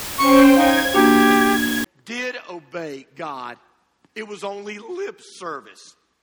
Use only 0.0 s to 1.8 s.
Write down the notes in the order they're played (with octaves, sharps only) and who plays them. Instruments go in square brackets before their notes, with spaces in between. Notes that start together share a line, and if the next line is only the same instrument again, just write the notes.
[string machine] C#4 C5 G5 [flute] C#6
[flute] D#4 [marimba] F5 [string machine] G#6
[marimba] A#3 D4 F#4 [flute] G4